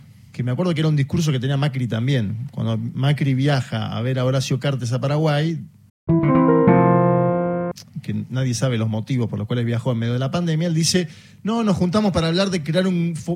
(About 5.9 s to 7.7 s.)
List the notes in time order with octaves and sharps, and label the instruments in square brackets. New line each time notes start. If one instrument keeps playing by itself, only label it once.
[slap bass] E3 [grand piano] E4
[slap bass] D3
[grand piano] C4
[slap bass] E3
[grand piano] A#4
[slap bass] C3 [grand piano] F3